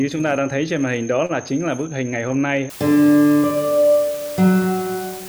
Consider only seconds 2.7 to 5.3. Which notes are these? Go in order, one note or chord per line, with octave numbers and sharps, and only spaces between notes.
D3
D5
F#3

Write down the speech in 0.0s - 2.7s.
như chúng ta đang thấy trên màn hình đó là chính là bức hình ngày hôm nay